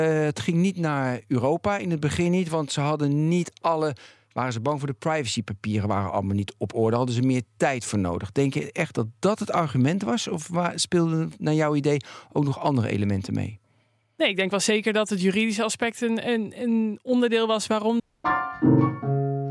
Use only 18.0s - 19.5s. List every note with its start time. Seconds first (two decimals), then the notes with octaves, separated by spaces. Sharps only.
18.24 F5 F#5 C6 D6 F6 A6
18.62 A2 C3 D#3
18.81 C#6
19.02 C#3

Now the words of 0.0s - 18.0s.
het ging niet naar Europa in het begin niet, want ze hadden niet alle... Waren ze bang voor de privacypapieren, waren allemaal niet op orde. Hadden ze meer tijd voor nodig. Denk je echt dat dat het argument was? Of speelden naar jouw idee ook nog andere elementen mee? Nee, ik denk wel zeker dat het juridische aspect een, een, een onderdeel was waarom